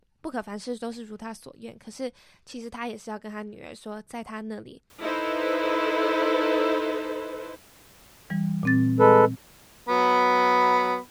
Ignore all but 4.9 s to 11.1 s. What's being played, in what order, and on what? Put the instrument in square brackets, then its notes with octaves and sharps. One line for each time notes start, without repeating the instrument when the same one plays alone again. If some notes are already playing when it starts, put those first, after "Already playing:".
[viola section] D#4 E4 A4 B4 C5
[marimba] E3 G3
A#2 C4 A6
[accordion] G#3 A4 B4
[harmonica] F#3 B3 B5